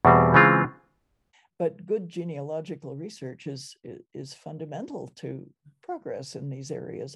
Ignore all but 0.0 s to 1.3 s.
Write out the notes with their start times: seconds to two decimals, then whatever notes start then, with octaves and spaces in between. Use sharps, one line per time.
0.05 E2 B2 G3 C4
0.34 C#3 E3 G#3 C4 F4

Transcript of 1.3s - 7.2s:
but good genealogical research is is fundamental to progress in these areas.